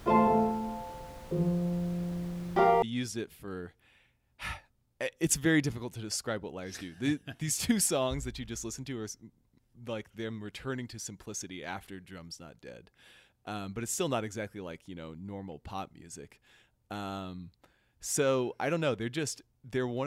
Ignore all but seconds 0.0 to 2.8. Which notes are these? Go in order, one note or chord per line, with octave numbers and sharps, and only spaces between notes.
A3 F4 C5 F5 A5
A3
F3
G4 A#4 F5 A#5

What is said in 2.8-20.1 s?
used it for it's very difficult to describe what liars do. The, these two songs that you just listened to are like them returning to simplicity after drums not dead um, but it's still not exactly like you know normal pop music. Um, so i don't know. They're just they're one